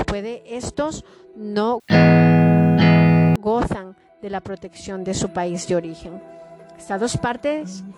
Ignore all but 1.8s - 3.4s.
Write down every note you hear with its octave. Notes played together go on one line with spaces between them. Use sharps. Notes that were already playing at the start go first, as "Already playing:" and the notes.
G#2 E3 G#3 B3
G#2 E3 G#3 B3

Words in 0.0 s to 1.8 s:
puede estos no